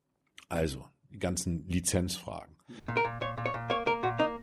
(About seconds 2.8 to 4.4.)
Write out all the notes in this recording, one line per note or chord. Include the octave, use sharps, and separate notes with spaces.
A#2
A#4
A#2
A#2 C#5
A#2
C#5
A#2
A#3 C#5
A#3 A#4
A#2 F#4
A#3 D#4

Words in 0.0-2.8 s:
Also, die ganzen Lizenzfragen,